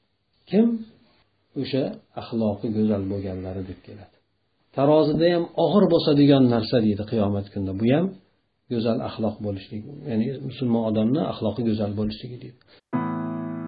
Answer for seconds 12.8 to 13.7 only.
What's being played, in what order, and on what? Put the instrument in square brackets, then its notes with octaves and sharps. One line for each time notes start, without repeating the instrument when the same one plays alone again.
[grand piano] A2 E3 B3 E4